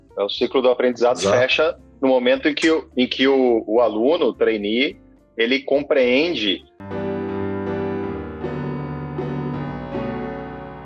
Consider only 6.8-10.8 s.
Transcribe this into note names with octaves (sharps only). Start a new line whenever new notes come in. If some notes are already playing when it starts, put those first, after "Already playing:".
Already playing: G2
E3 G3 B3 D4
G2
E3 G3 B3 D4
D#2
D3 F#3 B3
D#2
D3 F#3 B3
B1
B2 F#3 A3 C#4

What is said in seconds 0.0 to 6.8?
É o ciclo do aprendizado Exato. fecha no momento em que, o, em que o, o aluno, o trainee, ele compreende